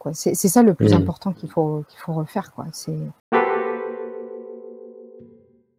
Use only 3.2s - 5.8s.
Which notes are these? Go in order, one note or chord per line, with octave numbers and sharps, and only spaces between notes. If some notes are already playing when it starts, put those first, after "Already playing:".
A#3 F#4 G4 A4 B4 C5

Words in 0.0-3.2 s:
C'est ça le plus mmh. important qu'il faut, qu'il faut refaire, quoi.